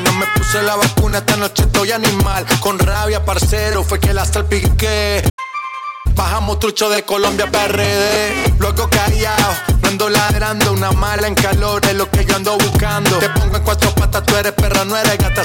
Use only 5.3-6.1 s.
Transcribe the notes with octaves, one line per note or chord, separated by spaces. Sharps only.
C6
D6
C6
C6
D6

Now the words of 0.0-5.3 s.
No me puse la vacuna, esta noche estoy animal. Con rabia, parcero, fue que la salpiqué.